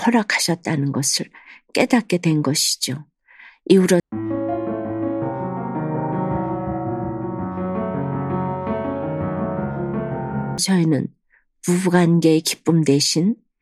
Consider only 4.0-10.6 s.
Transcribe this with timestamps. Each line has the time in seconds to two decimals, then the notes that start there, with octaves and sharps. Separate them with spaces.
4.12 A2
4.30 C#4
4.48 F4
4.67 A3
4.85 A2
5.03 C#4
5.22 C3
5.40 F#3
5.57 A#3
5.75 D#3
5.94 C3
6.12 F#3
6.31 C2
6.48 F#3
6.67 C2
6.85 A#2
7.03 C2
7.21 F#3
7.39 F#2
7.57 F#3
7.75 A3
7.94 C#3
8.12 F#2
8.30 F#3
8.48 F#2
8.67 A3
8.84 C#4
9.02 D#3
9.20 F#2
9.39 A3
9.57 C#2
9.76 F3
9.94 A3
10.11 C3
10.30 C#2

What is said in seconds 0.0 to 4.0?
허락하셨다는 것을 깨닫게 된 것이죠. 이후로